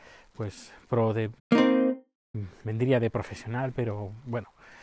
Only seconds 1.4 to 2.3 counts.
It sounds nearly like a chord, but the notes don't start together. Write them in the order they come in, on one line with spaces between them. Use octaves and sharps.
A#3 D#4 C4